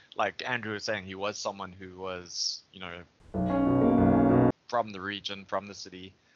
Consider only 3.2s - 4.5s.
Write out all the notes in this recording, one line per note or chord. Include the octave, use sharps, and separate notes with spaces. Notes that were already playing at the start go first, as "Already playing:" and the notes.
B1
C#4
B2
A#3
B1
C#4
B2